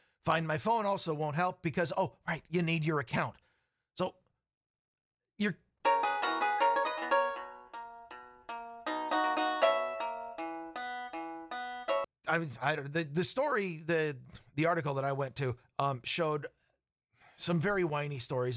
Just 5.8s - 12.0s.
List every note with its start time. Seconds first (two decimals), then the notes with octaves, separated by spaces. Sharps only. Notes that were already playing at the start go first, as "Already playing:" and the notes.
5.85 C#3 A#4 C#5
6.03 G#4 B4
6.22 E3 B3 F#4 A#4
6.41 G#4 B4
6.60 C#3 A#4 C#5
6.76 C#5
6.85 B4 D#5
6.98 E3 B3
7.11 A#4 C#5
7.36 B2
7.73 A#3
8.11 B2
8.49 A#3
8.86 B2 D#4
9.11 D#4 F#4
9.24 A#3
9.37 D#4 F#4
9.62 B2 C#5 E5
10.00 A#3
10.38 E3
10.76 B3
11.13 E3
11.51 B3
11.88 B2 C#5 E5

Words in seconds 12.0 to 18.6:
I mean I the the story the the article that I went to um, showed some very whiny stories